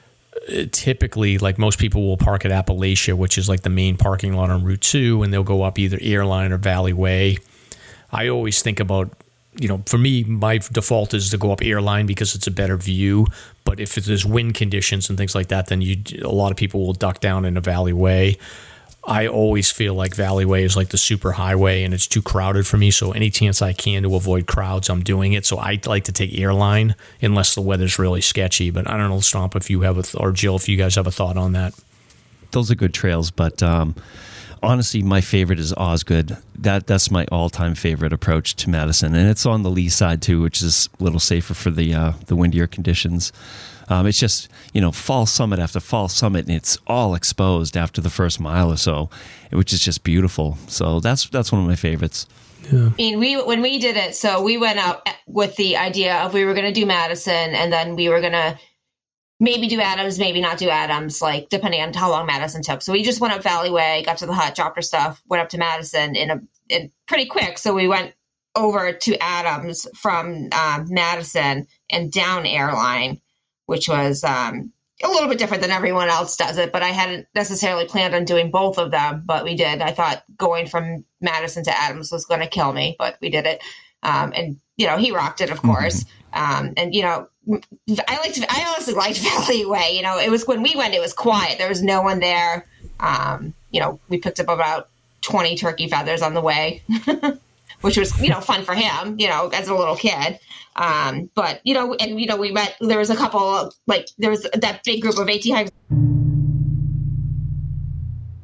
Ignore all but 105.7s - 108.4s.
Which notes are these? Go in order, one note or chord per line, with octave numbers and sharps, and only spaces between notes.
F1 A#2 D3 D#3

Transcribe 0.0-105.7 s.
uh, typically like most people will park at Appalachia, which is like the main parking lot on Route Two, and they'll go up either Airline or Valley Way. I always think about, you know, for me, my default is to go up airline because it's a better view. But if there's wind conditions and things like that, then you a lot of people will duck down in a Valley Way. I always feel like Valley Way is like the super highway and it's too crowded for me. So any chance I can to avoid crowds, I'm doing it. So I like to take airline unless the weather's really sketchy. But I don't know, Stomp, if you have a th- or Jill, if you guys have a thought on that. Those are good trails, but um, honestly, my favorite is Osgood. That that's my all-time favorite approach to Madison, and it's on the lee side too, which is a little safer for the uh, the windier conditions. Um, it's just you know fall summit after fall summit, and it's all exposed after the first mile or so, which is just beautiful. So that's that's one of my favorites. Yeah. I mean, we when we did it, so we went out with the idea of we were going to do Madison, and then we were going to maybe do Adams, maybe not do Adams, like depending on how long Madison took. So we just went up Valley Way, got to the hut, dropped our stuff, went up to Madison in a in pretty quick. So we went over to Adams from um, Madison and down airline, which was um, a little bit different than everyone else does it. But I hadn't necessarily planned on doing both of them, but we did. I thought going from Madison to Adams was going to kill me, but we did it. Um, and you know, he rocked it, of mm-hmm. course. Um, and you know, I liked. I honestly liked Valley Way. You know, it was when we went, it was quiet. There was no one there. Um, you know, we picked up about twenty turkey feathers on the way, which was you know fun for him. You know, as a little kid. Um, but you know, and you know, we met. There was a couple like there was that big group of AT hikers.